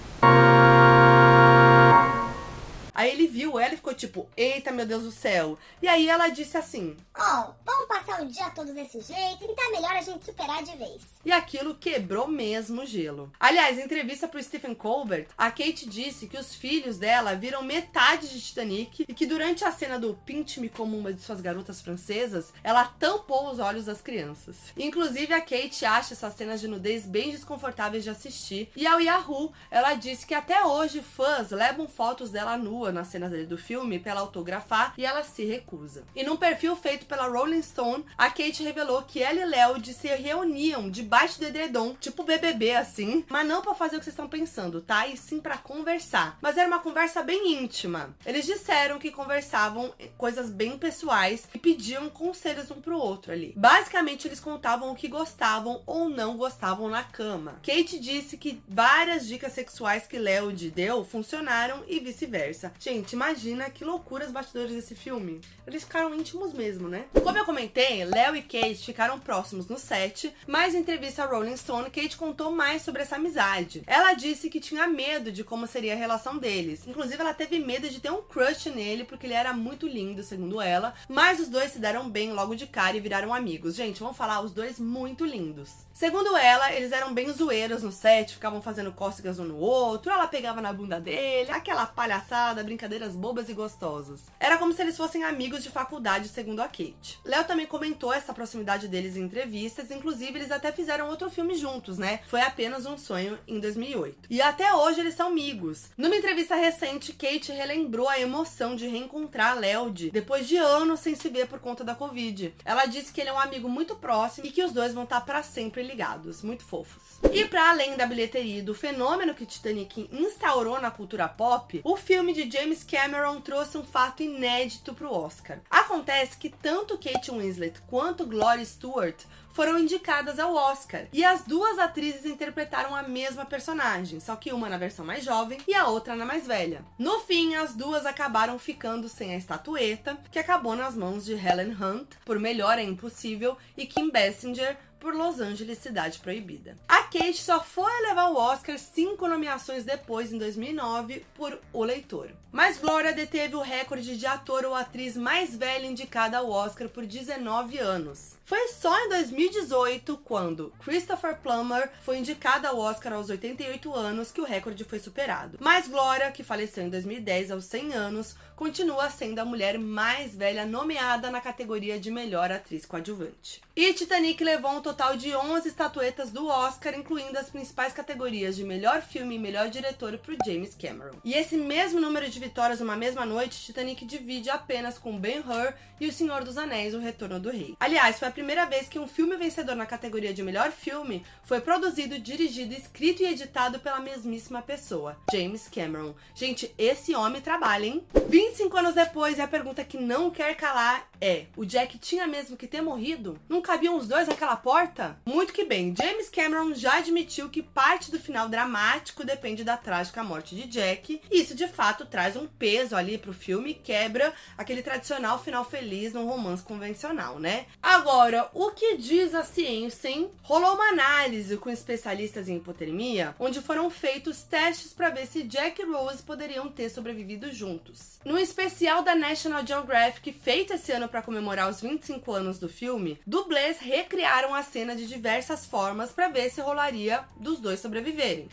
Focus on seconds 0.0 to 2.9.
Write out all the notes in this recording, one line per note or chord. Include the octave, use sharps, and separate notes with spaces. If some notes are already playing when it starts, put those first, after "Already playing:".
C3 A#3 F4 A#4 C#5 C#6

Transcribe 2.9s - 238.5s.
Aí ele viu ela e ficou tipo, eita meu Deus do céu. E aí ela disse assim: Oh, vamos passar o dia todo desse jeito, então é melhor a gente superar de vez. E aquilo quebrou mesmo o gelo. Aliás, em entrevista pro Stephen Colbert, a Kate disse que os filhos dela viram metade de Titanic e que durante a cena do Pinte-me como uma de suas garotas francesas, ela tampou os olhos das crianças. Inclusive, a Kate acha essas cenas de nudez bem desconfortáveis de assistir. E ao Yahoo, ela disse que até hoje fãs levam fotos dela nua nas cenas do filme pra ela autografar e ela se recusa. E num perfil feito pela Rolling Stone, a Kate revelou que ela e Léo se reuniam debaixo do edredom, tipo BBB assim, mas não para fazer o que vocês estão pensando, tá? E sim para conversar. Mas era uma conversa bem íntima. Eles disseram que conversavam coisas bem pessoais e pediam conselhos um pro outro ali. Basicamente, eles contavam o que gostavam ou não gostavam na cama. Kate disse que várias dicas sexuais que Léo deu funcionaram e vice-versa. Gente, imagina que loucura os bastidores desse filme. Eles ficaram íntimos mesmo, né? Como eu comentei, Léo e Kate ficaram próximos no set, mas em entrevista a Rolling Stone, Kate contou mais sobre essa amizade. Ela disse que tinha medo de como seria a relação deles. Inclusive, ela teve medo de ter um crush nele, porque ele era muito lindo, segundo ela. Mas os dois se deram bem logo de cara e viraram amigos. Gente, vamos falar, os dois muito lindos. Segundo ela, eles eram bem zoeiros no set, ficavam fazendo cócegas um no outro, ela pegava na bunda dele, aquela palhaçada, brincadeiras bobas e gostosas. Era como se eles fossem amigos de faculdade, segundo a Kate. Léo também comentou essa proximidade deles em entrevistas, inclusive eles até fizeram outro filme juntos, né? Foi apenas um sonho em 2008. E até hoje eles são amigos. Numa entrevista recente, Kate relembrou a emoção de reencontrar Léo depois de anos sem se ver por conta da Covid. Ela disse que ele é um amigo muito próximo e que os dois vão estar para sempre ligados, muito fofos. E para além da bilheteria e do fenômeno que Titanic instaurou na cultura pop, o filme de James Cameron trouxe um fato inédito para o Oscar. Acontece que tanto Kate Winslet quanto Gloria Stewart foram indicadas ao Oscar. E as duas atrizes interpretaram a mesma personagem, só que uma na versão mais jovem e a outra na mais velha. No fim, as duas acabaram ficando sem a estatueta, que acabou nas mãos de Helen Hunt por Melhor é Impossível e Kim Basinger por Los Angeles Cidade Proibida. A Kate só foi levar o Oscar cinco nomeações depois, em 2009, por O Leitor. Mas Gloria deteve o recorde de ator ou atriz mais velha indicada ao Oscar por 19 anos. Foi só em 2018, quando Christopher Plummer foi indicada ao Oscar aos 88 anos, que o recorde foi superado. Mas Gloria, que faleceu em 2010 aos 100 anos, continua sendo a mulher mais velha nomeada na categoria de melhor atriz coadjuvante. E Titanic levou um total de 11 estatuetas do Oscar, incluindo as principais categorias de melhor filme e melhor diretor para James Cameron. E esse mesmo número de vitórias numa mesma noite, Titanic divide apenas com Ben-Hur e O Senhor dos Anéis, O Retorno do Rei. Aliás, foi a primeira vez que um filme vencedor na categoria de melhor filme foi produzido, dirigido, escrito e editado pela mesmíssima pessoa, James Cameron. Gente, esse homem trabalha, hein? 25 anos depois, e a pergunta que não quer calar é: o Jack tinha mesmo que ter morrido? Não cabiam os dois naquela porta? Muito que bem, James Cameron já admitiu que parte do final dramático depende da trágica morte de Jack. E isso de fato traz um peso ali pro filme e quebra aquele tradicional final feliz num romance convencional, né? Agora, o que diz a ciência, hein? Rolou uma análise com especialistas em hipotermia, onde foram feitos testes para ver se Jack e Rose poderiam ter sobrevivido juntos. No especial da National Geographic feito esse ano para comemorar os 25 anos do filme, dublês recriaram a cena de diversas formas para ver se rolaria dos dois sobreviverem.